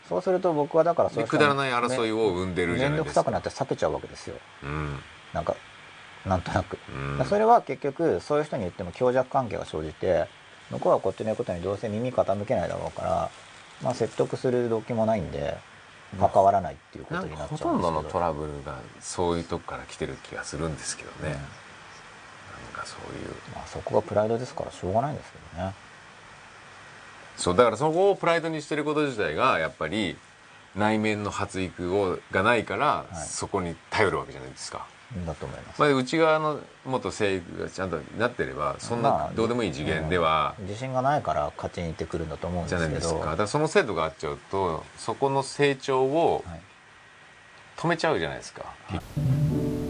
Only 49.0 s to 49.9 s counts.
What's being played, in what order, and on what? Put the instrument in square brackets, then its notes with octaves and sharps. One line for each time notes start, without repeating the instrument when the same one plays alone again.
[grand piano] E2 [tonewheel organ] D3
[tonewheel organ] C3
D3
[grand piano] B2 A3 D4